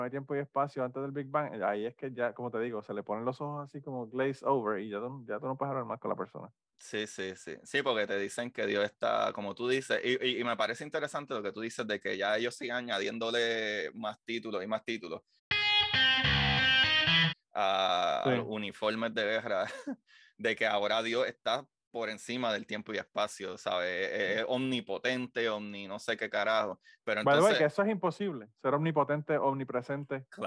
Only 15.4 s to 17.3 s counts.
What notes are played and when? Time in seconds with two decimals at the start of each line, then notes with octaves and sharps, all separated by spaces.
15.52 G#4
15.95 C4
16.24 C#2
16.57 C4
16.84 D#4
17.07 E3